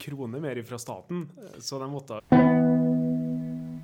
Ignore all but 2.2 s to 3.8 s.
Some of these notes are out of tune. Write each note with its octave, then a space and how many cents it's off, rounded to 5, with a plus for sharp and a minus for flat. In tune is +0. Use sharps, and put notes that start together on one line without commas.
E3 -45 B3 +0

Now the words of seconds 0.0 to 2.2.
krone mer fra staten. Så de måtte